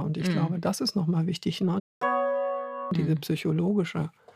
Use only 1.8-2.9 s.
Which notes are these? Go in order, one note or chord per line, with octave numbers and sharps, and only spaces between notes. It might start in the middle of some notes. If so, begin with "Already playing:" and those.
B3 C#5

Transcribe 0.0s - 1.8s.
Und ich mhm. glaube, das ist nochmal wichtig, ne?